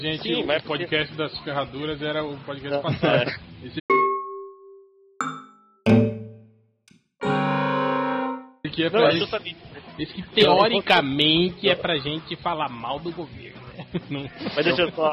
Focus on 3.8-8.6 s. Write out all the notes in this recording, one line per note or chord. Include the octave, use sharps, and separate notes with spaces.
G4
E6
A2 G3
D3 G3 C4 G#4 A#4 B4 C#5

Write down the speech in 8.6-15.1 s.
aqui é Não, pra é esse, justamente. esse que teoricamente é pra gente falar mal do governo. Não- Mas deixa eu só